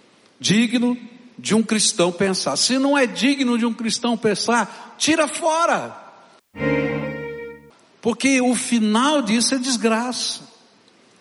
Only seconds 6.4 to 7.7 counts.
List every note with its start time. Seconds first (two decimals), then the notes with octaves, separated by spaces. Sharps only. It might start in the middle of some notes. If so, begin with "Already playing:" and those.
6.58 D2 D3 D#3 C#4 A#4 C5
7.00 A#4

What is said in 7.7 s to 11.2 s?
Porque o final disso é desgraça.